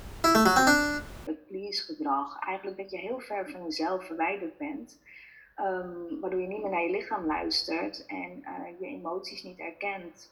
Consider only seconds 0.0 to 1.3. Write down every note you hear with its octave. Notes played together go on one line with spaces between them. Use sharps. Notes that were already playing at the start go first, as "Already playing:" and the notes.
E4
A3
F#3
C4
D4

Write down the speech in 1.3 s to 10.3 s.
het please-gedrag. Eigenlijk dat je heel ver van jezelf verwijderd bent. Um, waardoor je niet meer naar je lichaam luistert en uh, je emoties niet erkent,